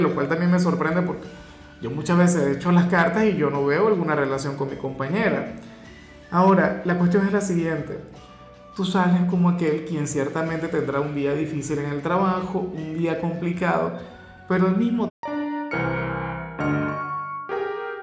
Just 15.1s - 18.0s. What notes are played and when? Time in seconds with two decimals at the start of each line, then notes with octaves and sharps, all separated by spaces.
15.23 D4 D5 A#5
15.71 C2 E3 A#4 C5 F6 C#7
16.58 D2 G2 D3 D#5 F6 C#7
16.88 C#6
17.49 G4 G#4 A#4 G5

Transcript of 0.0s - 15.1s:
lo cual también me sorprende porque yo muchas veces he hecho las cartas y yo no veo alguna relación con mi compañera. Ahora, la cuestión es la siguiente. Tú sales como aquel quien ciertamente tendrá un día difícil en el trabajo, un día complicado, pero al mismo